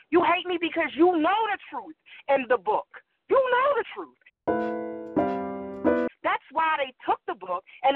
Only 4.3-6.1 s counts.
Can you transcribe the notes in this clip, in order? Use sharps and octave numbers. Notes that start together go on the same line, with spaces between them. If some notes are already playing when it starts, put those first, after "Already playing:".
A3 E4 B4 F5
G3 C4 G4 D5 F5
B3 E4 B4 D5